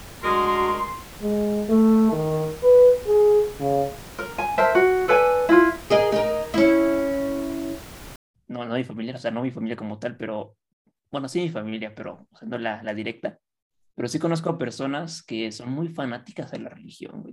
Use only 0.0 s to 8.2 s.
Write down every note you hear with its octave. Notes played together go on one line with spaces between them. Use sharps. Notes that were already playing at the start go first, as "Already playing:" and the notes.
D1 G#3 D4 F#4 A#4 C6
G#3
A3
D#3
B4
G#4
C#3
A#4
G#5
A#4 C5 E5 A5
F#4
A4 B4 D5 G#5
E4 F4
G#4 A#4 D#5
D#4 A#4
C#4 E4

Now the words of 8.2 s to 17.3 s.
no, no mi familia, o sea, no mi familia como tal, pero, bueno, sí mi familia, pero o sea, no la, la directa. Pero sí conozco a personas que son muy fanáticas de la religión, güey.